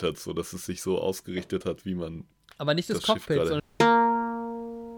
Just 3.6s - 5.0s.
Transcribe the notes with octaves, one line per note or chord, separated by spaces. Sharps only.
A#3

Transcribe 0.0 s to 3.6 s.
hat, so dass es sich so ausgerichtet hat, wie man. Aber nicht das, das Cockpit, sondern